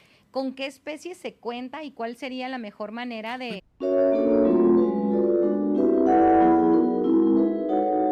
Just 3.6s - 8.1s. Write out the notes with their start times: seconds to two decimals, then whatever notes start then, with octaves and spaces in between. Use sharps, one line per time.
3.80 C#4 F#4 A#4 C#5 E5
4.12 A#3 D4 F#4 A4 C#5
4.45 F#3 A3 C4 F4
4.77 G#3 C#4 F#4 B4
5.10 F4 A4 D5
5.42 G#3 B3 D4 F#4 A#4
5.75 C4 E4 G4 B4 E5
6.06 E4 A4 D5 F#5
6.40 F#3 B3 E4 G#4
6.72 D#4 F#4 A#4
7.04 G#3 C4 E4
7.36 D#4 G#4 B4 E5
7.69 D#4 F#4 A4 C#5 F#5